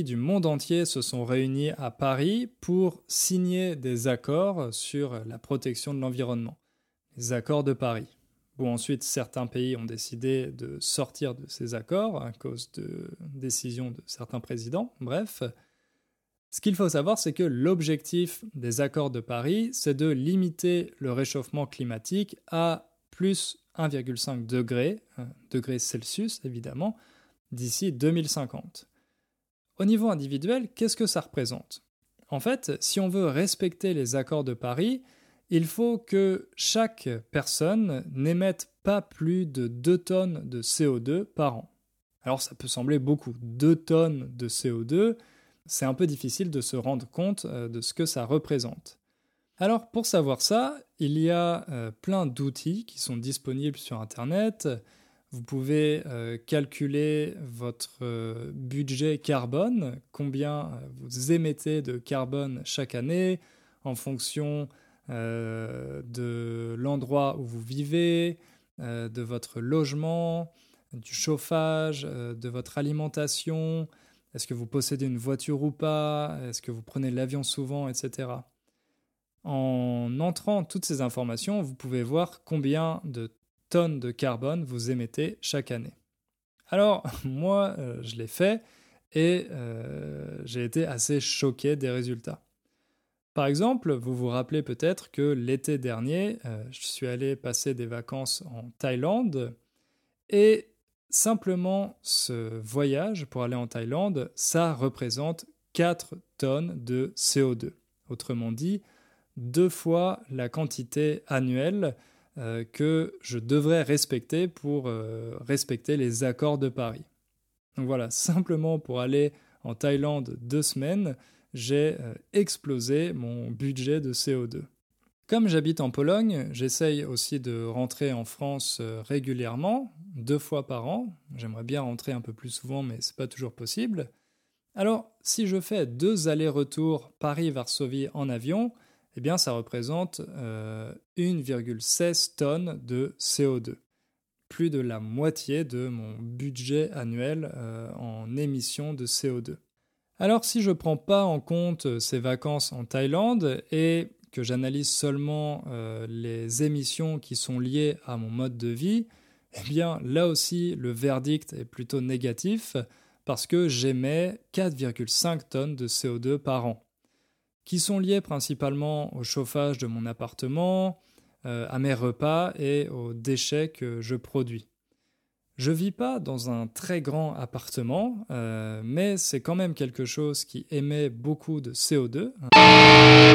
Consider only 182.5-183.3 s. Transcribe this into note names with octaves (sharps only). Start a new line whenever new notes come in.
D#4 A4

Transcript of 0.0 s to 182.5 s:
du monde entier se sont réunis à Paris pour signer des accords sur la protection de l'environnement. Les accords de Paris. Bon, ensuite, certains pays ont décidé de sortir de ces accords à cause de décisions de certains présidents. Bref, ce qu'il faut savoir, c'est que l'objectif des accords de Paris, c'est de limiter le réchauffement climatique à plus 1,5 degré, degrés Celsius évidemment, d'ici 2050. Au niveau individuel, qu'est-ce que ça représente? En fait, si on veut respecter les accords de Paris, il faut que chaque personne n'émette pas plus de 2 tonnes de CO2 par an. Alors ça peut sembler beaucoup, 2 tonnes de CO2, c'est un peu difficile de se rendre compte euh, de ce que ça représente. Alors pour savoir ça, il y a euh, plein d'outils qui sont disponibles sur Internet. Vous pouvez euh, calculer votre euh, budget carbone, combien vous émettez de carbone chaque année en fonction de l'endroit où vous vivez, de votre logement, du chauffage, de votre alimentation, est-ce que vous possédez une voiture ou pas, est-ce que vous prenez l'avion souvent, etc. En entrant toutes ces informations, vous pouvez voir combien de tonnes de carbone vous émettez chaque année. Alors, moi, euh, je l'ai fait et euh, j'ai été assez choqué des résultats. Par exemple, vous vous rappelez peut-être que l'été dernier, euh, je suis allé passer des vacances en Thaïlande et simplement ce voyage pour aller en Thaïlande, ça représente 4 tonnes de CO2. Autrement dit, deux fois la quantité annuelle euh, que je devrais respecter pour euh, respecter les accords de Paris. Donc voilà, simplement pour aller en Thaïlande deux semaines, j'ai euh, explosé mon budget de CO2. Comme j'habite en Pologne, j'essaye aussi de rentrer en France régulièrement, deux fois par an. J'aimerais bien rentrer un peu plus souvent, mais c'est pas toujours possible. Alors, si je fais deux allers-retours Paris-Varsovie en avion, eh bien ça représente 1,16 euh, tonnes de CO2. Plus de la moitié de mon budget annuel euh, en émissions de CO2. Alors si je ne prends pas en compte ces vacances en Thaïlande et que j'analyse seulement euh, les émissions qui sont liées à mon mode de vie, eh bien là aussi le verdict est plutôt négatif parce que j'émets 4,5 tonnes de CO2 par an qui sont liés principalement au chauffage de mon appartement, euh, à mes repas et aux déchets que je produis. Je vis pas dans un très grand appartement, euh, mais c'est quand même quelque chose qui émet beaucoup de CO2 euh,